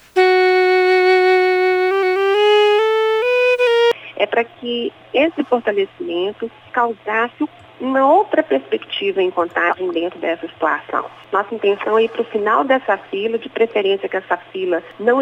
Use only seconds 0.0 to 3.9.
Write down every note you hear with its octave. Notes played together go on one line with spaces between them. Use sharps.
F#4
G4
F#4
G4
G#4
A4
B4
B4
A#4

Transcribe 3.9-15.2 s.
é para que esse fortalecimento causasse uma outra perspectiva em contagem dentro dessa situação. Nossa intenção é ir para o final dessa fila, de preferência que essa fila não